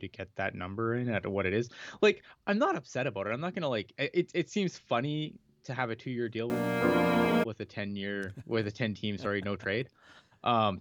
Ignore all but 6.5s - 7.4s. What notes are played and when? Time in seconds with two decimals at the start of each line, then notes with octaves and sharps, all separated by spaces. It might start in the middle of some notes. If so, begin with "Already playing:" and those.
Already playing: B2 F#3 A#3 D4
6.80 F2 F3 B3 D4 F4
7.23 G#3 D#4 A#4 D#5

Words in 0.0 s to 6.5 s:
to get that number in at what it is, like I'm not upset about it. I'm not gonna like it. It seems funny to have a two year deal